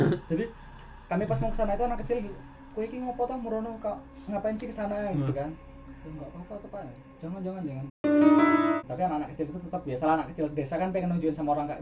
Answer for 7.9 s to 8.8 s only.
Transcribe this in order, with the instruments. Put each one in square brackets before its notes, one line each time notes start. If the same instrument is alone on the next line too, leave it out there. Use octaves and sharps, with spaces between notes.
[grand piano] D4
D#4
E4